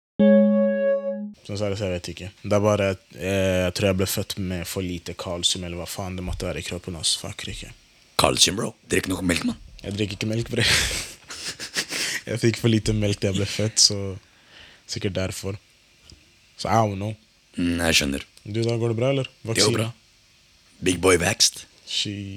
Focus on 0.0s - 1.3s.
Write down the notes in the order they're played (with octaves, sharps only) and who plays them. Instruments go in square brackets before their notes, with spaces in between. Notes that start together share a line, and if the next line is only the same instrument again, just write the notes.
[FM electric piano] G#3 [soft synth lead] C#5